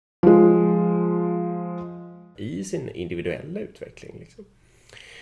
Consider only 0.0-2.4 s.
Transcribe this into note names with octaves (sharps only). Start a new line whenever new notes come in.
F3 G#3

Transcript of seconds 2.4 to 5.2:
i sin individuella utveckling. Liksom.